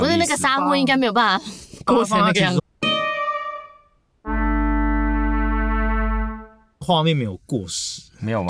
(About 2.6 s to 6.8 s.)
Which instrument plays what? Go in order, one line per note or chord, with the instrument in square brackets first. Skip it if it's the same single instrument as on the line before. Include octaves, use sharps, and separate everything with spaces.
[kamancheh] D5 [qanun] D#5
[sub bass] G1 [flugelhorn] A3 [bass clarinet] D4